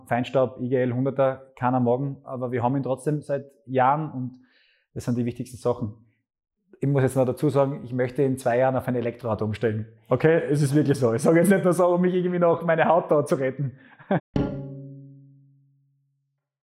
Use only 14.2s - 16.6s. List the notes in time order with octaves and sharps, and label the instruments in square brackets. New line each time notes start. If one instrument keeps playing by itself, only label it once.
[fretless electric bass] C#3 G3 C4 C#4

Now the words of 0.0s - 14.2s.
Feinstaub, IGL 100er, keiner morgen, aber wir haben ihn trotzdem seit Jahren und das sind die wichtigsten Sachen. Ich muss jetzt noch dazu sagen, ich möchte in zwei Jahren auf ein Elektroauto umstellen. Okay, es ist wirklich so. Ich sage jetzt nicht nur so, um mich irgendwie noch meine Haut da zu retten.